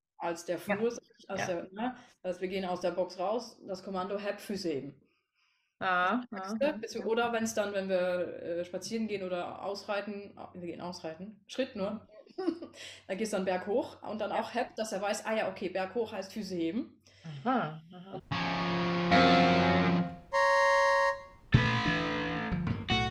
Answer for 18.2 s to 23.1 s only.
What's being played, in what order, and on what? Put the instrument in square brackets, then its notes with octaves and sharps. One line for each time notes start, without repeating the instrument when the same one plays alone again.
[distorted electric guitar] F3 C#4
[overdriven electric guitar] F#2 [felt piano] C4 F5
[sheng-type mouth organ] C#5 A#5 C6
[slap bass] A#2 [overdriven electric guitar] A3 B4
[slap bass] D2 E3 D4
G1 F3
A1 G2 A#3
[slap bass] B1 A2 A3 [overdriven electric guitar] F#4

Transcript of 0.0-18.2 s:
als der Ja. Fuß. Als Ja. der, ne? Das heißt, wir gehen aus der Box raus. Das Kommando Hab Füße heben. Ah, ah, Bezieh- Oder wenn es dann, wenn wir äh, spazieren gehen oder ausreiten, ah, wir gehen ausreiten, Schritt nur, da gehst du dann Berg hoch und dann auch Hab, dass er weiß, ah ja, okay, Berg hoch heißt Füße heben. aha, Und